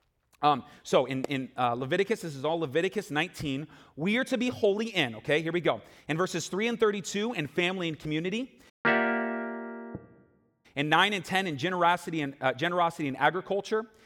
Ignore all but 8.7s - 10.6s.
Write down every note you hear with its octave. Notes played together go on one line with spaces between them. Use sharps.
A#3 F4 G4 D5 E5 F#5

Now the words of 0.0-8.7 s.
Um, so in, in uh, Leviticus, this is all Leviticus 19. We are to be holy in, okay? Here we go. In verses 3 and 32, in family and community.